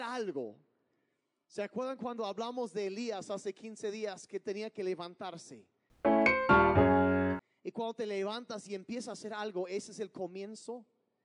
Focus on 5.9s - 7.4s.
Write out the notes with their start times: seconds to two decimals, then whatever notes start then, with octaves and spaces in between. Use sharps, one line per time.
6.05 A3 C#4 E4
6.26 C5 C#7
6.49 D#1 G3 F4 A5 C#6 F6
6.75 F#2 C#4 G#4 C#5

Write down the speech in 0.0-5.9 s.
algo. ¿Se acuerdan cuando hablamos de Elías hace 15 días que tenía que levantarse?